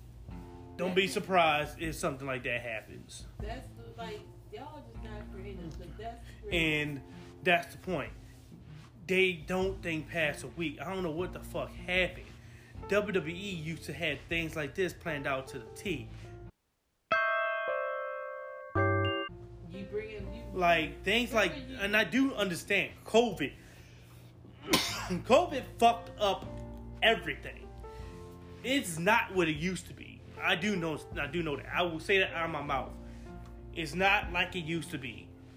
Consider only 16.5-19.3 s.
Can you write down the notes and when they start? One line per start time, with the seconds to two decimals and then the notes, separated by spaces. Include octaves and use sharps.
17.12 D#5 E5 C#6 G6 C7
17.68 C5 D5
18.75 G2 E4 G4 C#5 D6 G6 C7
19.05 F7